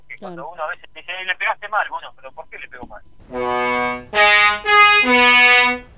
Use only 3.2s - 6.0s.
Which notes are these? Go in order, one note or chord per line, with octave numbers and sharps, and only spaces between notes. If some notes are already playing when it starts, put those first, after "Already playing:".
B2
G#3
G#4
B3